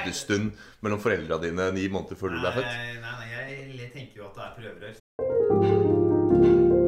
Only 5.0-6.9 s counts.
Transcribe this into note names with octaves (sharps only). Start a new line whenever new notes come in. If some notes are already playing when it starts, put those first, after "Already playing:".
C5
A#4
G#4
G#2 F3 G#3 G4
G#4
D#4
F4
D#4
C#2 C#3 F3 A#3 F4
G4
F4
C5